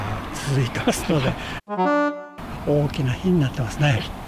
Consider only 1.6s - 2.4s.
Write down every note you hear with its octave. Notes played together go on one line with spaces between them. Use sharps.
G#3
F#3
D4